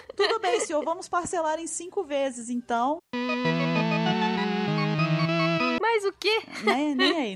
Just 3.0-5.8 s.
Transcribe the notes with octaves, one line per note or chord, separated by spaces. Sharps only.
B3
D#5
E3 B4
C#5
A3 D#5
D#5
F#3 F#5
A5
G#3 B5
D#3
C#6
E3 D#6
C#6
E4
C#6
B3 D#6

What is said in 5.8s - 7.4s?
Mas o quê? Nem, nem aí.